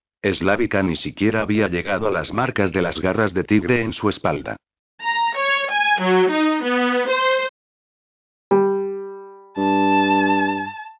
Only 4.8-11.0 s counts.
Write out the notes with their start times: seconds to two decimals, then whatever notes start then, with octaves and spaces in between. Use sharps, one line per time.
5.01 A#5
5.37 C#5
5.71 G#5
6.01 F#3
6.30 D#4
6.64 B3
7.08 C5
8.51 G3
9.58 G2 A5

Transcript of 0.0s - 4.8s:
Slávica ni siquiera había llegado a las marcas de las garras de tigre en su espalda.